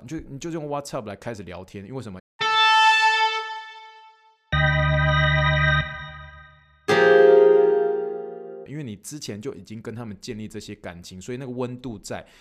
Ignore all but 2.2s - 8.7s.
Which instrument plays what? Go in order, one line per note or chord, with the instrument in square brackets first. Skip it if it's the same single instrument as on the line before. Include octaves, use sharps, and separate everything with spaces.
[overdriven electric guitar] A4 [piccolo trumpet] A5
[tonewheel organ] D2 D#5 G5 B5 A#6
[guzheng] F3 A#3 G4 G#4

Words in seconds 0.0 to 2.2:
你就你就用 What's up 来开始聊天，因为什么？